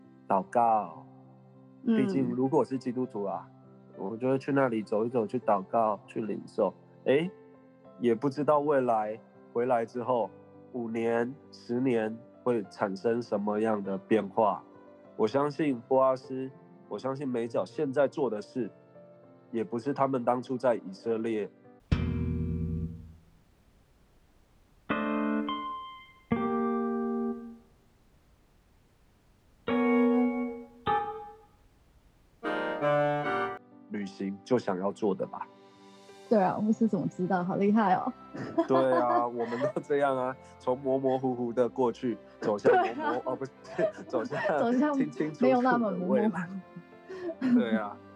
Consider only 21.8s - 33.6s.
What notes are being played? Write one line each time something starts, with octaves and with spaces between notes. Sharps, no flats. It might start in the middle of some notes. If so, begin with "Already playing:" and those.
G#1 E2 B2 A#3
A3 D4 C5 D#5
C6
A#3 G4
B3 A#4 C#5 G#5
G4 A4 G#5 D#6
F3 G3 G#3 A#3 D#4 F4
D3
A#2 C#3 G3 F#5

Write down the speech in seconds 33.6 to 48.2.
旅行就想要做的吧。对啊，牧师怎么知道？好厉害哦！对啊，我们都这样啊，从模模糊糊的过去，走向模模哦，不是走向走向清清楚楚没有那么模糊。对啊，